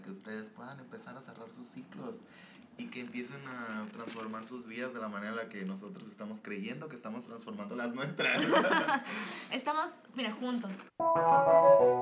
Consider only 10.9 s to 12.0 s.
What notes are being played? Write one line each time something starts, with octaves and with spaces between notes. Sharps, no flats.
E4
E3
G#5
C#4
E3 E5
E4 C#5
B2 B4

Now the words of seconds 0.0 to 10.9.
que ustedes puedan empezar a cerrar sus ciclos y que empiecen a transformar sus vidas de la manera en la que nosotros estamos creyendo que estamos transformando las nuestras. Estamos, mira, juntos.